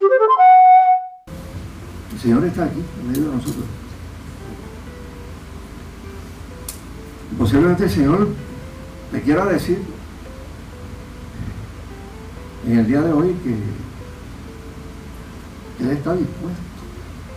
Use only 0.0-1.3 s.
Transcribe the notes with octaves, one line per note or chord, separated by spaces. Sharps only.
G4
C5
A4
C6
F#5